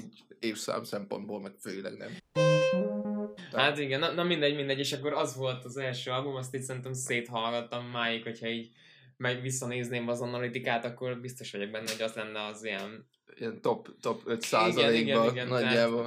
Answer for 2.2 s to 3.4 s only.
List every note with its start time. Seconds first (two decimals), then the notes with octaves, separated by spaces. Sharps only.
2.36 D#3 C5
2.73 F#3
2.81 G#3
3.05 G#3